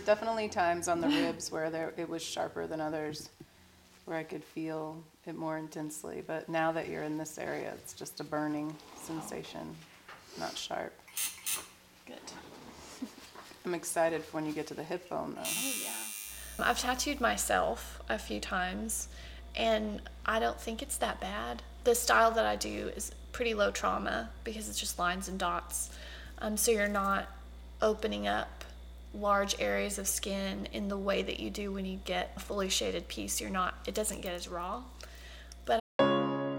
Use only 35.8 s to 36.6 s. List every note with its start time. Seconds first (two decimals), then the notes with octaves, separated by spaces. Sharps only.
35.99 C#3 G#3 C#4 F4 C#5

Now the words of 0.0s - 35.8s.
definitely times on the ribs where there it was sharper than others, where I could feel it more intensely. But now that you're in this area, it's just a burning sensation, not sharp. Good. I'm excited for when you get to the hip bone though. Oh yeah. I've tattooed myself a few times, and I don't think it's that bad. The style that I do is pretty low trauma because it's just lines and dots. Um, so you're not opening up large areas of skin in the way that you do when you get a fully shaded piece. You're not. It doesn't get as raw. But